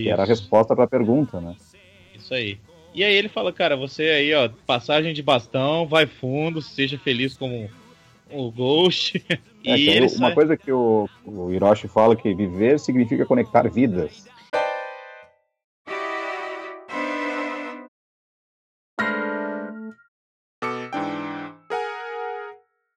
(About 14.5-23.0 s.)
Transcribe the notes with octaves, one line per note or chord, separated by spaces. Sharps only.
B4 C5 D5 D#5 G5 A5
E4 F#4 G4 D5 D#5
B3 D4 D#4 C5 E5
G#3 A3 D4 B4 C5 F6 A#6
B2 A4 D6 E6 C#7
G#2 E3 D4 G5
G#4 A#4 F#5 G#5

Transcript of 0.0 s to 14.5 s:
Que era a resposta para a pergunta, né? Isso aí. E aí ele fala, cara, você aí, ó, passagem de bastão, vai fundo, seja feliz como o Ghost. É, e uma sai- coisa que o, o Hiroshi fala que viver significa conectar vidas.